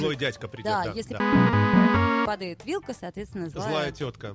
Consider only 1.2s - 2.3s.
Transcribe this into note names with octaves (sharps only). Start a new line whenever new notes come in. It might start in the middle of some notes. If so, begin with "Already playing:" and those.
Already playing: G#3 B3
B2 F#3 C#4
A#3
G#2 G#3 B3
F#3 A#3
F#2 A#3 C#4